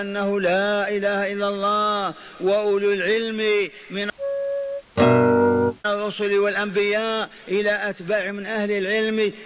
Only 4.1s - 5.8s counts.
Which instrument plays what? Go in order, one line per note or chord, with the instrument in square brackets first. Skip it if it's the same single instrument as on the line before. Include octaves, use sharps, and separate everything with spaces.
[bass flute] C#5
[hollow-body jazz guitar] G2 B2 E5 [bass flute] A#4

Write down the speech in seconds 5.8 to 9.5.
الرسل والأنبياء إلى أتباع من أهل العلم